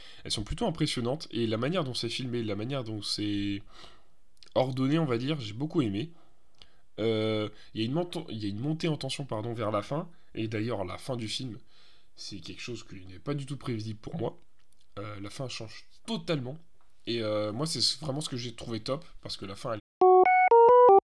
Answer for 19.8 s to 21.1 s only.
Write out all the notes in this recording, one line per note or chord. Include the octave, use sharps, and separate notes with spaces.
F#4
F#5
A#4
B4
G4